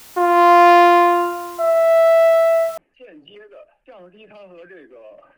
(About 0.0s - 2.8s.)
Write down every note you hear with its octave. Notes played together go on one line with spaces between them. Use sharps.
F4
E5